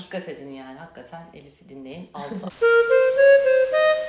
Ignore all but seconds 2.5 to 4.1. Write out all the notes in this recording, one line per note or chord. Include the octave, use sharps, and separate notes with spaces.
A#4
C5
C#5
C5
D#5